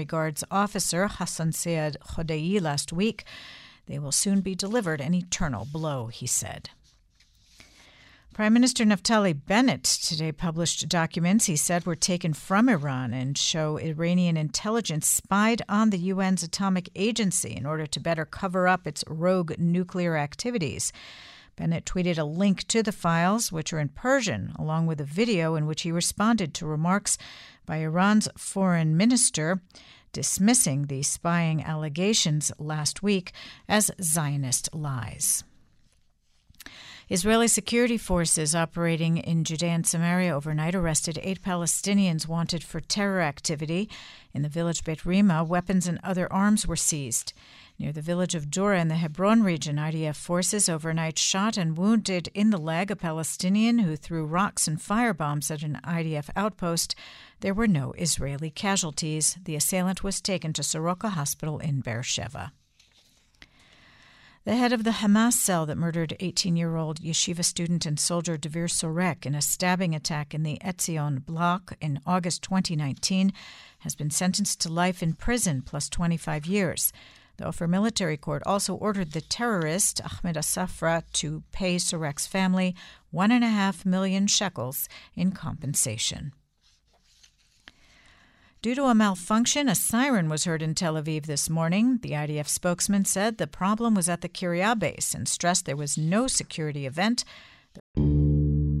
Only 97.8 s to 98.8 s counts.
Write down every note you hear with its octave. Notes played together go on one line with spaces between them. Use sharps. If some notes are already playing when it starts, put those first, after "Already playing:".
D2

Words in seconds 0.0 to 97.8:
Guards officer Hassan Sayed Khodei last week. They will soon be delivered an eternal blow, he said. Prime Minister Naftali Bennett today published documents he said were taken from Iran and show Iranian intelligence spied on the UN's atomic agency in order to better cover up its rogue nuclear activities. Bennett tweeted a link to the files, which are in Persian, along with a video in which he responded to remarks by Iran's foreign minister dismissing the spying allegations last week as Zionist lies. Israeli security forces operating in Judea and Samaria overnight arrested eight Palestinians wanted for terror activity. In the village Beit Rima, weapons and other arms were seized. Near the village of Dura in the Hebron region, IDF forces overnight shot and wounded in the leg a Palestinian who threw rocks and firebombs at an IDF outpost. There were no Israeli casualties. The assailant was taken to Soroka Hospital in Beersheba. The head of the Hamas cell that murdered 18 year old yeshiva student and soldier Dvir Sorek in a stabbing attack in the Etzion bloc in August 2019 has been sentenced to life in prison plus 25 years. The Ofer Military Court also ordered the terrorist Ahmed Asafra to pay Sorek's family one and a half million shekels in compensation. Due to a malfunction, a siren was heard in Tel Aviv this morning. The IDF spokesman said the problem was at the Kirya base and stressed there was no security event. The